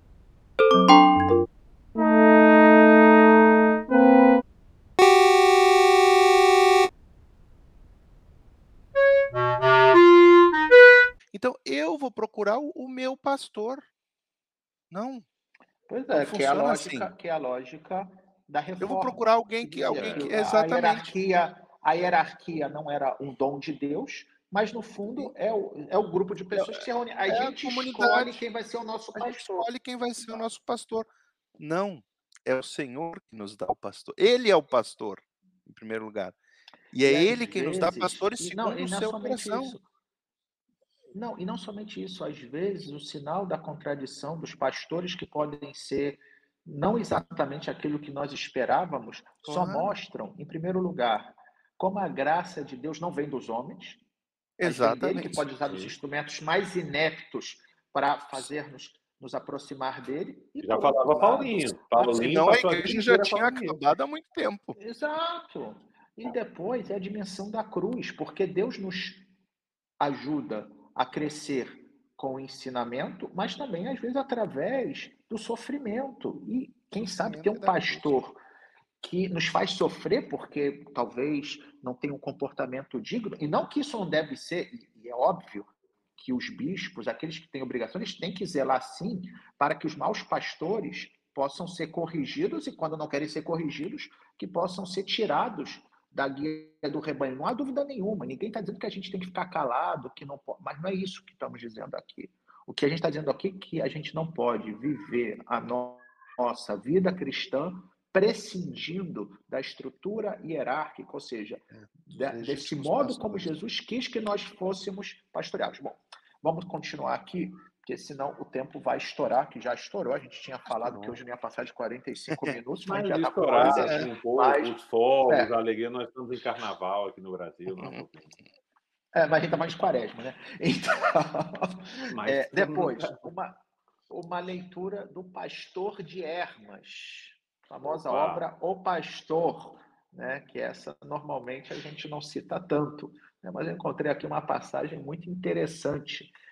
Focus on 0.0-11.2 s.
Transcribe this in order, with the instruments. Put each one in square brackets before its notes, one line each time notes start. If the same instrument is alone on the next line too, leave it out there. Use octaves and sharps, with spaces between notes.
[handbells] A4 C5
[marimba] F#3 C4 [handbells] D6
[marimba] D4 A#5 C#6 [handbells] A4 G5 C6
[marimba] F#2 G#6
F4 A#4 G5
[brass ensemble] A3 D#4
A#3 C4 B4
[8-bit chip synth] F#4 G4
[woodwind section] C#5
B2
C3
F4
D#4
B4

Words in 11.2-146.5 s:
então eu vou procurar o, o meu pastor. Não. Pois é, que é, a lógica, assim. que é a lógica da reforma. Eu vou procurar alguém que. Alguém que exatamente. A hierarquia, a hierarquia não era um dom de Deus, mas no fundo é o, é o grupo de pessoas que se reúne. A é gente a escolhe quem vai ser o nosso pastor. A gente escolhe quem vai ser o nosso pastor. Não, é o Senhor que nos dá o pastor. Ele é o pastor, em primeiro lugar. E, é e Ele quem vezes, nos dá pastores segundo não, o seu coração. Isso. Não, e não somente isso, às vezes o sinal da contradição dos pastores que podem ser não exatamente aquilo que nós esperávamos, só mostram, em primeiro lugar, como a graça de Deus não vem dos homens, Exatamente. Ele que pode usar os instrumentos mais ineptos para fazer-nos nos aproximar dele. já falava Paulinho. Paulinho Não, a igreja já tinha acabado há muito tempo. Exato. E depois é a dimensão da cruz, porque Deus nos ajuda a crescer com o ensinamento, mas também, às vezes, através do sofrimento. E quem sabe ter um pastor que nos faz sofrer porque talvez não tenha um comportamento digno, e não que isso não deve ser, e é óbvio que os bispos, aqueles que têm obrigações, têm que zelar sim para que os maus pastores possam ser corrigidos e, quando não querem ser corrigidos, que possam ser tirados da guia do rebanho. Não há dúvida nenhuma. Ninguém está dizendo que a gente tem que ficar calado, que não pode, mas não é isso que estamos dizendo aqui. O que a gente está dizendo aqui é que a gente não pode viver a nossa vida cristã prescindindo da estrutura hierárquica, ou seja, é, desse modo como Jesus quis que nós fôssemos pastoreados. Bom, vamos continuar aqui, porque senão o tempo vai estourar, que já estourou. A gente tinha falado que hoje não ia passar de 45 minutos, mas, mas já está com assim, um pouco, mas, os fogos, é. a alegria. Nós estamos em carnaval aqui no Brasil. Não é é, mas a gente está mais de quaresma, né? Então, é, depois, uma, uma leitura do Pastor de Hermas famosa Opa. obra O Pastor, né, que essa normalmente a gente não cita tanto, né, mas eu encontrei aqui uma passagem muito interessante,